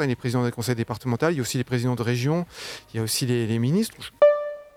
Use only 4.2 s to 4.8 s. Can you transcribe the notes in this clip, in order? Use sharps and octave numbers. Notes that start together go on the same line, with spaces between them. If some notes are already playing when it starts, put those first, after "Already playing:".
D5